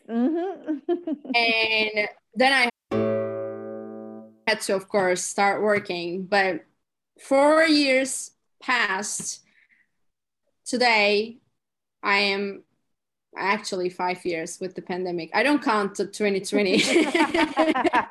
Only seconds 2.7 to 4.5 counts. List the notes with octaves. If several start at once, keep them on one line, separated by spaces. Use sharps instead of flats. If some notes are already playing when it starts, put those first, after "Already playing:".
A2 G4 C#5